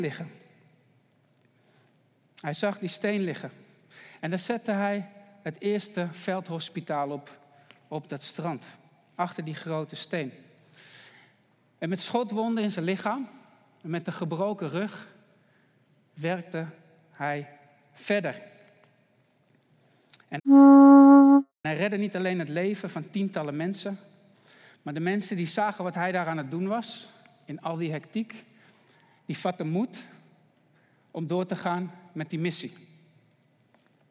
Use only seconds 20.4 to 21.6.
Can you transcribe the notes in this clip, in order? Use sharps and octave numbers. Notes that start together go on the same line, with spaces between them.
C#4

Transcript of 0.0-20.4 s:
liggen. Hij zag die steen liggen. En daar zette hij het eerste veldhospitaal op, op dat strand. Achter die grote steen. En met schotwonden in zijn lichaam, en met de gebroken rug, werkte hij verder. En